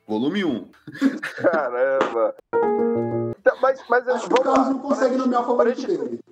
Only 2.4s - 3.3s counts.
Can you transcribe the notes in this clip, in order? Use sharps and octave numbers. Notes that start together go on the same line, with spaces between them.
A#4
A#3 G#4
A#3
A#2
A#2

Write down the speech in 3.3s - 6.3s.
Então, Mas, mas Acho que o Carlos lá. não consegue nomear o favorito dele.